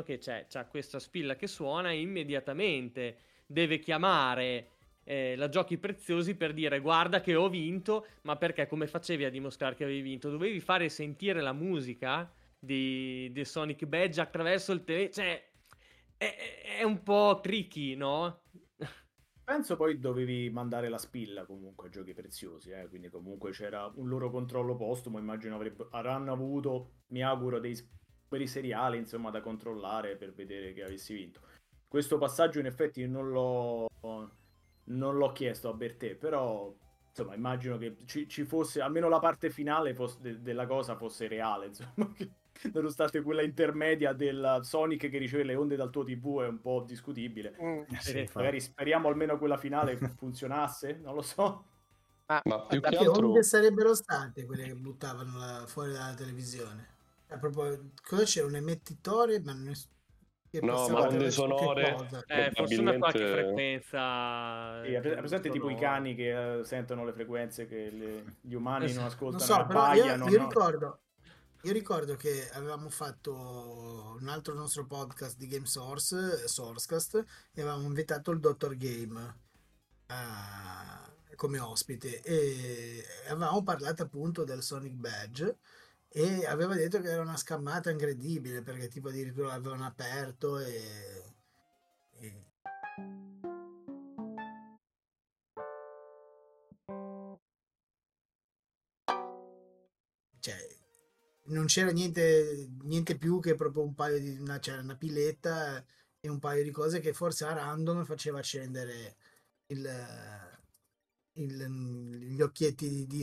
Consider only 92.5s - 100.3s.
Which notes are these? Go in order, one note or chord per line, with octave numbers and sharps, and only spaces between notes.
G5
G#5
G3
F4
C#4
A3
A5
A4 C5 D5 F#5 A5
G3 C5
F#3 B3 G4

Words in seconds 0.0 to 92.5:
che c'è, c'ha questa spilla che suona e immediatamente deve chiamare eh, la giochi preziosi per dire guarda che ho vinto, ma perché come facevi a dimostrare che avevi vinto? Dovevi fare sentire la musica di, di Sonic Badge attraverso il telefono, cioè è, è, un po' tricky, no? Penso poi dovevi mandare la spilla comunque a giochi preziosi, eh? quindi comunque c'era un loro controllo postumo, immagino avranno avuto, mi auguro, dei quelli seriali insomma da controllare per vedere che avessi vinto. Questo passaggio in effetti non l'ho non l'ho chiesto a Bertè, però insomma immagino che ci, ci fosse, almeno la parte finale fosse, de, della cosa fosse reale, insomma, nonostante quella intermedia del Sonic che riceve le onde dal tuo TV è un po' discutibile. Mm, sì, magari speriamo almeno quella finale funzionasse, non lo so. Ah, ma più che altro... onde sarebbero state quelle che buttavano la, fuori dalla televisione? Cioè, proprio, cosa c'era un emettitore, ma non è no, ma onde sonore eh, forse una qualche frequenza sì, è presente tipo i cani che uh, sentono le frequenze che le, gli umani non ascoltano non so, però io, io no? ricordo io ricordo che avevamo fatto un altro nostro podcast di Game Source, Sourcecast, e avevamo invitato il Dottor Game uh, come ospite. E avevamo parlato appunto del Sonic Badge e aveva detto che era una scammata incredibile perché tipo addirittura l'avevano aperto e, e